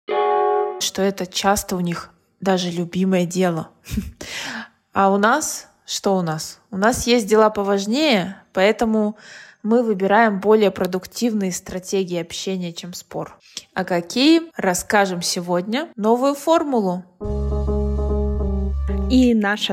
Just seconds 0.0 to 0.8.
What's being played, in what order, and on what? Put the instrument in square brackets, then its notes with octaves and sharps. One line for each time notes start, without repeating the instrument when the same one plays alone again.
[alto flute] F#4 [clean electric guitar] G#4 D5 G#5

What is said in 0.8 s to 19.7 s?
что это часто у них даже любимое дело. А у нас что у нас? У нас есть дела поважнее, поэтому мы выбираем более продуктивные стратегии общения, чем спор. А какие? Расскажем сегодня новую формулу. И наша